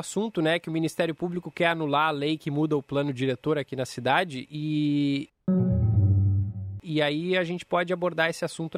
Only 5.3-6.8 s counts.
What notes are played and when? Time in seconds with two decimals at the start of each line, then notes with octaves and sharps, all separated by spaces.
5.48 F#3
5.59 A#2
5.71 E2
5.82 A2
5.94 G2